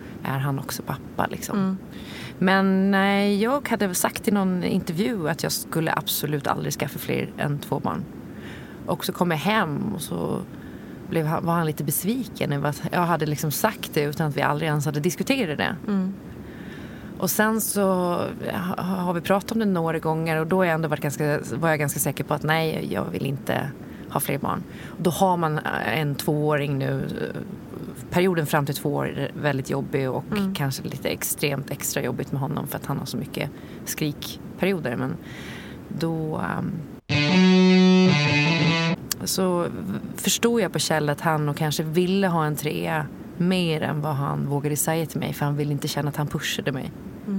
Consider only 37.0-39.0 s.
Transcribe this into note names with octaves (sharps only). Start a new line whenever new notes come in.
D3
F#3
D3
D3
E3
D3
E3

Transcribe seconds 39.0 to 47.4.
så förstod jag på Kjell att han och kanske ville ha en trea mer än vad han vågade säga till mig för han ville inte känna att han pushade mig.